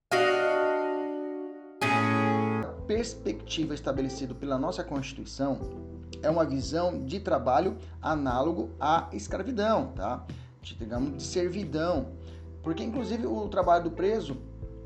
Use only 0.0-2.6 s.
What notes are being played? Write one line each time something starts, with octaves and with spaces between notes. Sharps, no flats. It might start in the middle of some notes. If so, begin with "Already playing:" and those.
D4 F#4 D#5 F5
A2 C#4 G#4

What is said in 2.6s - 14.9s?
perspectiva estabelecida pela nossa Constituição é uma visão de trabalho análogo à escravidão, tá? Digamos de servidão, porque inclusive o trabalho do preso